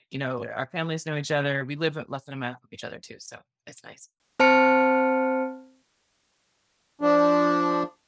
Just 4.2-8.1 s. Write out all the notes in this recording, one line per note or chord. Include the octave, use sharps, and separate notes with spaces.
C4 C5 A5 F6 C#7
F3 D4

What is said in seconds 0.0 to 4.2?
You know, our families know each other. We live less than a mile from each other too, so it's nice.